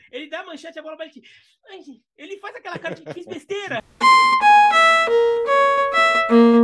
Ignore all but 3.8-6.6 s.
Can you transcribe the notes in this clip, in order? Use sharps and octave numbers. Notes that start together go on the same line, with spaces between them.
C6
G#5
E5
A#4
C#5
E5
A#3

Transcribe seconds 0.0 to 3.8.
Ele dá a manchete, a bola vai. Ele faz aquela cara de besteira.